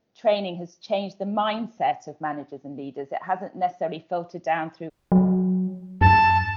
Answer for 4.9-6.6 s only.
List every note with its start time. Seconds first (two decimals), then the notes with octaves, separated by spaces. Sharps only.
5.12 F#3
6.01 F#2 A5